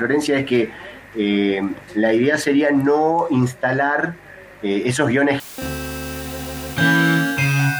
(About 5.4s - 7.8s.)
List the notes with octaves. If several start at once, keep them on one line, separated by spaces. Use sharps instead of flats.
D2 C4
E3 A#3 C#4 G6
C#3 C7 D#7 E7
F#5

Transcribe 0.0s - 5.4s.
Florencia, es que eh, la idea sería no instalar eh, esos guiones